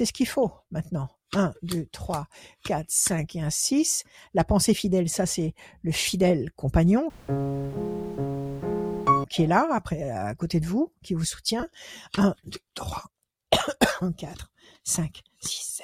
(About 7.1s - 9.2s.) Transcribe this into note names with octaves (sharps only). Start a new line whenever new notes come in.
C#3
F3 G#3
C#3
F3 G#3
C#3 C#6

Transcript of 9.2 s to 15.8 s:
qui est là, après, à côté de vous, qui vous soutient. 1, 2, 3, 4, 5, 6,